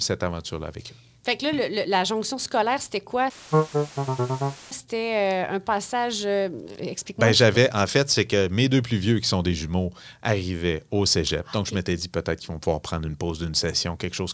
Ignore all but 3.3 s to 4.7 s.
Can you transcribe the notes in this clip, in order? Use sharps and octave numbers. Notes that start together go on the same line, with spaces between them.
D#3
D3
C#3
C3
B2
C3
C#3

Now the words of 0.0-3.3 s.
cette aventure-là avec eux. Fait que là, le- le- la jonction scolaire, c'était quoi?